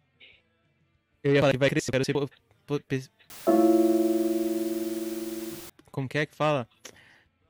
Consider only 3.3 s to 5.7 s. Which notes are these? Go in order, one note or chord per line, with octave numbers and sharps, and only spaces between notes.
A3 E4 F4 C#5 E5